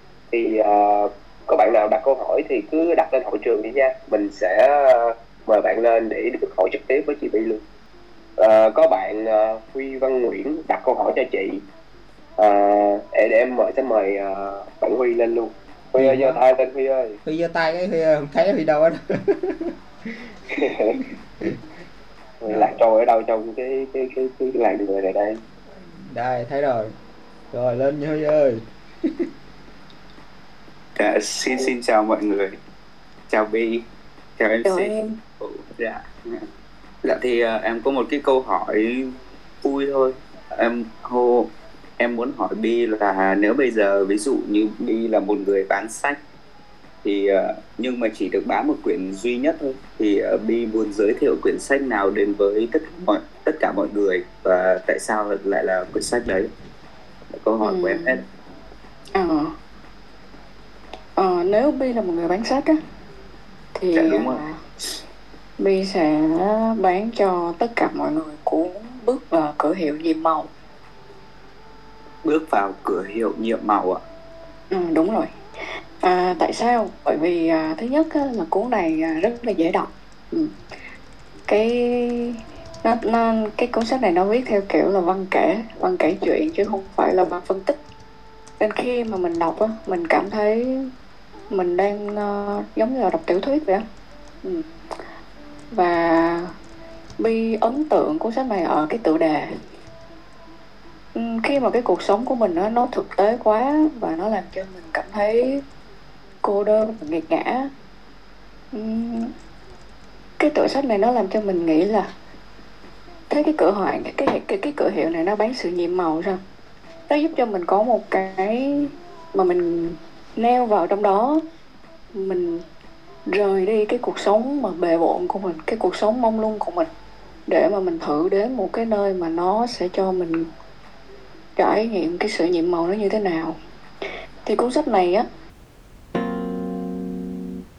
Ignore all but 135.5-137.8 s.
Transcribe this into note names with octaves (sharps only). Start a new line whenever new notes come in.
F#3 A#3 C4 F4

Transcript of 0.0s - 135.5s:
Thì ờ, có bạn nào đặt câu hỏi thì cứ đặt lên hội trường đi nha. Mình sẽ mời bạn lên để được hỏi trực tiếp với chị Bi luôn Ờ, có bạn ờ, Huy Văn Nguyễn đặt câu hỏi cho chị. Ờ, để để em mời sẽ mời ờ, bạn Huy lên luôn. Huy ơi giơ tay lên Huy ơi. Huy giơ tay cái Huy không thấy Huy đâu hết lạc trôi ở đâu trong cái cái cái cái làng người này đây? Đây thấy rồi. Rồi lên nha Huy ơi. Dạ, xin xin chào mọi người. Chào Bi. Chào MC Chào em. Dạ dạ thì ờ, em có một cái câu hỏi vui thôi em hô em muốn hỏi Bi là nếu bây giờ ví dụ như Bi là một người bán sách thì ờ, nhưng mà chỉ được bán một quyển duy nhất thôi thì ờ, Bi muốn giới thiệu quyển sách nào đến với tất cả mọi tất cả mọi người và tại sao lại là quyển sách đấy là câu hỏi của em Ừ. hết Ờ. Ờ, nếu Bi là một người bán sách á thì Dạ, đúng rồi. à, Bi sẽ bán cho tất cả mọi người cuốn bước vào cửa hiệu nhiệm màu. Bước vào cửa hiệu nhiệm màu ạ? Ừ, đúng rồi. À, tại sao? Bởi vì à, thứ nhất á, là cuốn này à, rất là dễ đọc. Ừ. cái nó, nó cái cuốn sách này nó viết theo kiểu là văn kể văn kể chuyện chứ không phải là văn phân tích. Nên khi mà mình đọc á mình cảm thấy mình đang ờ, giống như là đọc tiểu thuyết vậy á. Ừ và Bi ấn tượng cuốn sách này ở cái tựa đề. Ừ, khi mà cái cuộc sống của mình nó nó thực tế quá và nó làm cho mình cảm thấy cô đơn và nghiệt ngã. Ừ, cái tựa sách này nó làm cho mình nghĩ là thấy cái cửa hoạn cái cái cái, cái cửa hiệu này nó bán sự nhiệm màu sao? Nó giúp cho mình có một cái mà mình neo vào trong đó. Mình rời đi cái cuộc sống mà bề bộn của mình cái cuộc sống mong lung của mình để mà mình thử đến một cái nơi mà nó sẽ cho mình trải nghiệm cái sự nhiệm màu nó như thế nào. Thì cuốn sách này á